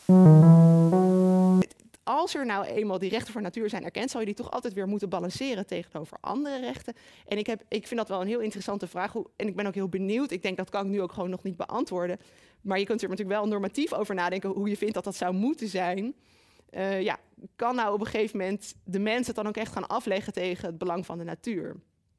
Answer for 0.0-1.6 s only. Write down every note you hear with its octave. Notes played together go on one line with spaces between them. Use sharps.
F#3
D#3
E3
F#3